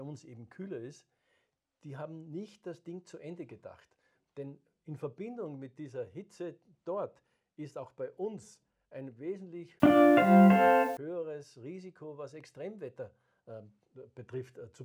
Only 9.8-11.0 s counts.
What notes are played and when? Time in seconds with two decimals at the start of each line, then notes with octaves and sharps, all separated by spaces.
9.83 D4 F4 D5
10.17 G3 F4 C5 F5
10.50 C4 A4 C5 F5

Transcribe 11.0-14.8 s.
höheres Risiko, was Extremwetter äh, betrifft, äh, zu